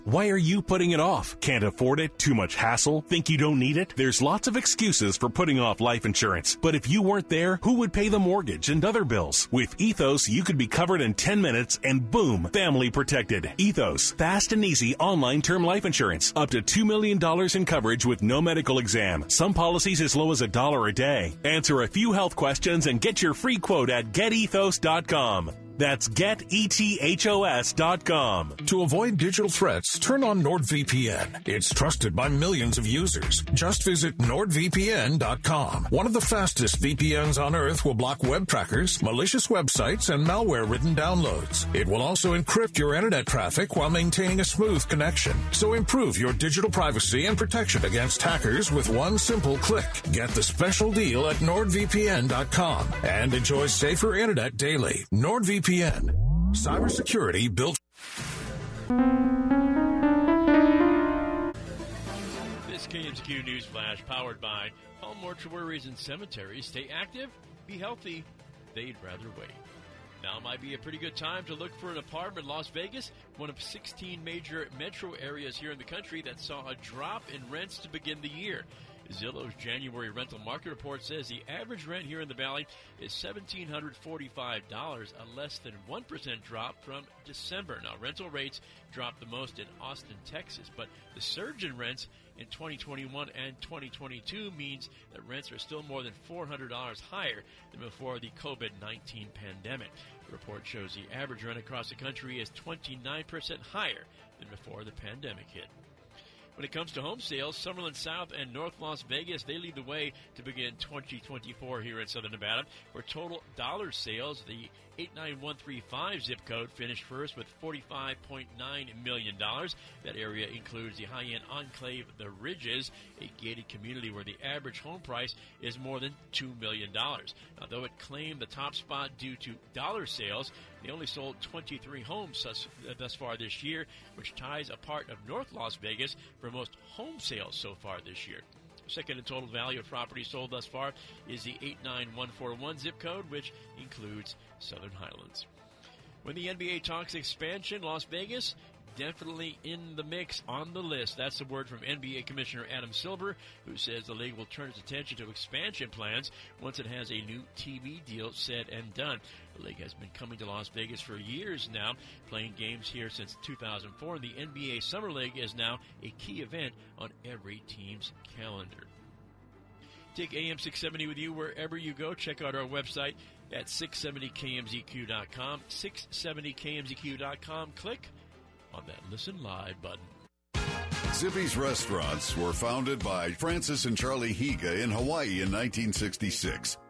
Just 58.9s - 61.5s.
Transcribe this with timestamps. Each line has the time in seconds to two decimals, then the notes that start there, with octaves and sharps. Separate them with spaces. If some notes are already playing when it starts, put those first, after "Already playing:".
Already playing: B3
58.98 C4
59.24 C4
59.51 C#4
59.76 D#4
60.03 D4
60.28 E4
60.47 D4
60.54 D#4
60.80 F4